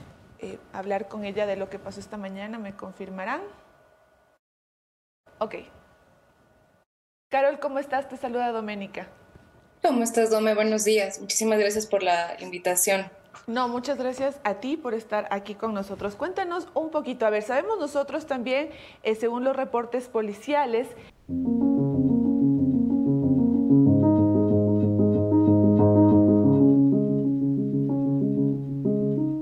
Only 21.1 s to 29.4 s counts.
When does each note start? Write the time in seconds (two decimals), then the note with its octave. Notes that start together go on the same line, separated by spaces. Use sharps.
21.28 F2
21.45 A#3
21.61 C#4
21.77 C#3
21.93 F2
22.09 A#3
22.25 C#4
22.41 C#3
22.57 F2
22.73 A#3
22.90 C#4
23.06 C#3
23.22 F2
23.38 A#3
23.53 C#4
23.70 C#3
23.86 G#2
24.02 D#4
24.18 G#2
24.35 G#3
24.51 G#2
24.67 D#4
24.83 G#2
24.99 G#3
25.15 G#2
25.31 D#4
25.47 G#2
25.63 G#3
25.79 G#2
25.95 D#4
26.11 G#2
26.28 G#3
26.44 C#3
26.60 C#4
26.76 C#3
26.92 G#3
27.08 C#3
27.24 C#4
27.41 C#3
27.57 G#3
27.72 C#3
27.89 C#4
28.05 C#3
28.21 G#3
28.37 C#3
28.52 C#4
28.69 C#3
28.85 G#3
29.01 C#3
29.17 D#4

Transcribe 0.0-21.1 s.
eh, hablar con ella de lo que pasó esta mañana. ¿Me confirmarán? Ok. Carol, ¿cómo estás? Te saluda Doménica. ¿Cómo estás, Dome? Buenos días. Muchísimas gracias por la invitación. No, muchas gracias a ti por estar aquí con nosotros. Cuéntanos un poquito, a ver, sabemos nosotros también, eh, según los reportes policiales,